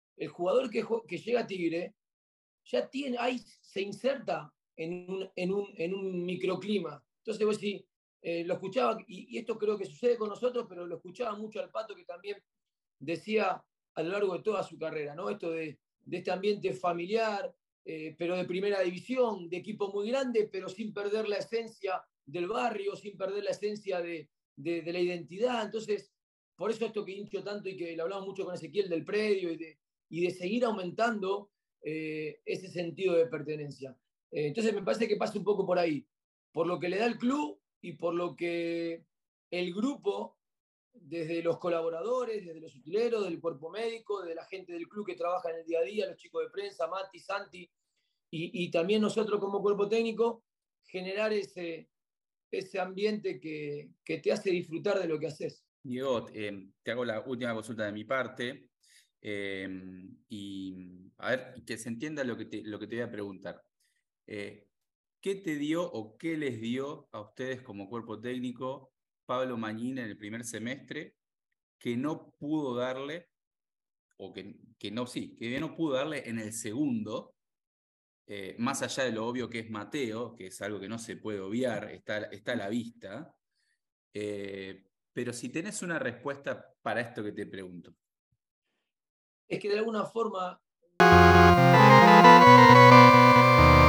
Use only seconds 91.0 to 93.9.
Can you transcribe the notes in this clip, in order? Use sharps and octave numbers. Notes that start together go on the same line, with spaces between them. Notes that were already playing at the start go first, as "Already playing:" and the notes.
Already playing: F3 F#4 G#4
F2
F3
C3
A4 B4
G#3
A#4 C5
F3
A4 B4
B3 A4 B4
B4 C#5
B2
A#4 C5
B2
B4 C#5
B3 C5 D5
B2
B2
D#2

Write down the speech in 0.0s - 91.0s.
el jugador que, que llega a Tigre ya tiene, ahí se inserta en un, en un, microclima. Entonces, vos sí, lo escuchaba, y, esto creo que sucede con nosotros, pero lo escuchaba mucho al Pato que también decía a lo largo de toda su carrera, ¿no? Esto de de este ambiente familiar, eh, pero de primera división, de equipo muy grande, pero sin perder la esencia del barrio, sin perder la esencia de, la identidad. Entonces, por eso esto que hincho tanto y que lo hablamos mucho con Ezequiel del predio y de, y de seguir aumentando eh, ese sentido de pertenencia. Eh, entonces, me parece que pasa un poco por ahí, por lo que le da el club y por lo que el grupo desde los colaboradores, desde los utileros, del cuerpo médico, de la gente del club que trabaja en el día a día, los chicos de prensa, Mati, Santi, y, también nosotros como cuerpo técnico, generar ese, ese ambiente que, te hace disfrutar de lo que haces. Diego, eh, te hago la última consulta de mi parte. Eh, y a ver, que se entienda lo que te, lo que te voy a preguntar. Eh, ¿Qué te dio o qué les dio a ustedes como cuerpo técnico Pablo Mañina en el primer semestre que no pudo darle, o que, que no, sí, que no pudo darle en el segundo, eh, más allá de lo obvio que es Mateo, que es algo que no se puede obviar, está, está a la vista. Eh, pero si tenés una respuesta para esto que te pregunto. Es que de alguna forma